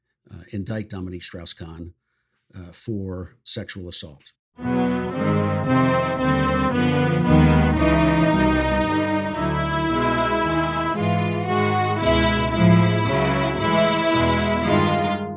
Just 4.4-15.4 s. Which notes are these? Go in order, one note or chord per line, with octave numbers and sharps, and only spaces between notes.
E2 B2 F#3 B3
G2 D#3 G#3 C4
F2 C3 D#3 C4
D#2 D3 G3 C4
F#2 D3 F3 B3
D#2 D#3 G#3 B3
C#2 C#3 E3 D#4
C2 B2 G3
G2 D3 G3
D2 D3 F#3 E4
C2 B2 G#3
D#2 D#3 G#3
G#2 E3 G#3 F4
G#2 D#3 G#3 F#4
C#2 B2 G#3 E4
A2 F3 G#3 E4
C#2 C#3 F#3
A2 E3 G#3 E4
E2 B2 G#3
G2 D#3 G#3 F4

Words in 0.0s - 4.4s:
uh, indict Dominique Strauss Kahn uh, for sexual assault.